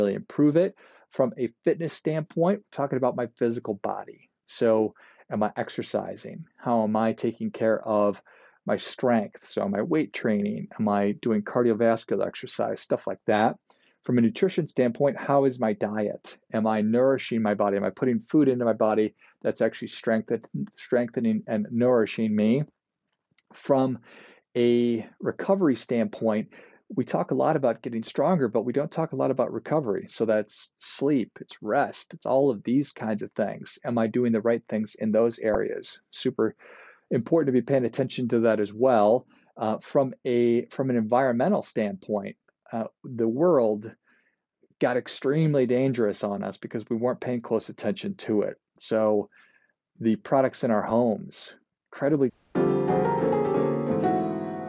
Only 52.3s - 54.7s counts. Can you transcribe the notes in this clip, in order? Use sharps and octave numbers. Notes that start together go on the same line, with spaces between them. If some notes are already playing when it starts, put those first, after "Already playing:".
F2 D3 G3 C4 F4 G4
F2 D3 G3 C4 F#4 G#4
A#4
D3 F3 A#3 C#4 A4
G#4
G4 A4
D3 F3 A#3 C#4
G#2 E3 A3 C4
E4 F#4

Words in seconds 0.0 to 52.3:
really improve it? From a fitness standpoint, talking about my physical body. So, am I exercising? How am I taking care of my strength? So, am I weight training? Am I doing cardiovascular exercise? Stuff like that. From a nutrition standpoint, how is my diet? Am I nourishing my body? Am I putting food into my body that's actually strengthening and nourishing me? From a recovery standpoint, we talk a lot about getting stronger, but we don't talk a lot about recovery. So that's sleep, it's rest, it's all of these kinds of things. Am I doing the right things in those areas? Super important to be paying attention to that as well. Uh, from a from an environmental standpoint, uh, the world got extremely dangerous on us because we weren't paying close attention to it. So the products in our homes, incredibly